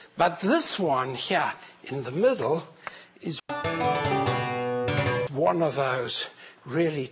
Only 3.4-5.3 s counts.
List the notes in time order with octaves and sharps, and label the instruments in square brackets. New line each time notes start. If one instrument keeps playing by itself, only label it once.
[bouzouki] D4
[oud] E3 [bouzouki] D4
[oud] D3 [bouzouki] B3
[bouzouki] A4
[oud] C#3
[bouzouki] G4
[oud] B2 [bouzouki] F#4
[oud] D3
C#3
B2